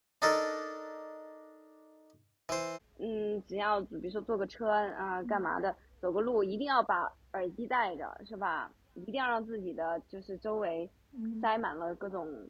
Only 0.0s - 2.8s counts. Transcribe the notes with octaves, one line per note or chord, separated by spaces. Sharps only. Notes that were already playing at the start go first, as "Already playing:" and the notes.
D4 D#4 A4 A#4
E3 C5